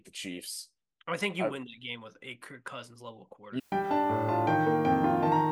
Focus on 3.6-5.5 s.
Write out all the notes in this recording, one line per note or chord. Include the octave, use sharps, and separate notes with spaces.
G3 G5
D4 A5
A2
F4 A5
D#3 G5
A#3
F2 G5
F4
D#3 A5
A#5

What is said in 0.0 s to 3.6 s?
beat the Chiefs. I think you I- win the game with a Kirk Cousins level quarterback.